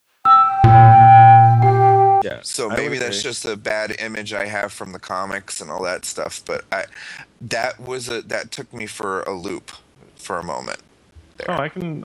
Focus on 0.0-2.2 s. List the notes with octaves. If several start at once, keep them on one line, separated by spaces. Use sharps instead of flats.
G5 E6
A#2
G4 G5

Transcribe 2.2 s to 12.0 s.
Yeah, so maybe that's agree. just a bad image I have from the comics and all that stuff. But I, that was a that took me for a loop for a moment. Oh, I can